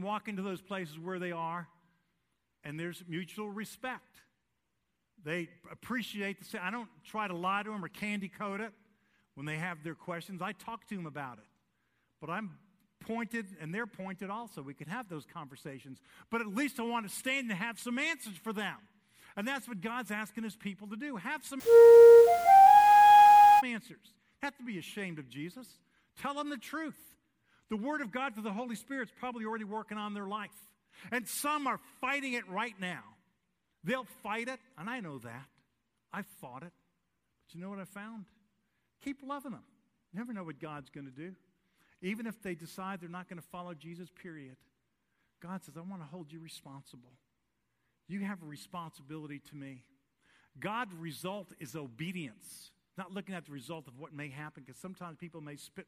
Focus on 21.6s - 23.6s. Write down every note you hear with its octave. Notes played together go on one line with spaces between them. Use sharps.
A#4
F5
G5
G#5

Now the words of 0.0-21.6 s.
walk into those places where they are, and there's mutual respect. They appreciate the same. I don't try to lie to them or candy coat it when they have their questions. I talk to them about it. But I'm pointed and they're pointed also. We can have those conversations. But at least I want to stand and have some answers for them. And that's what God's asking his people to do. Have some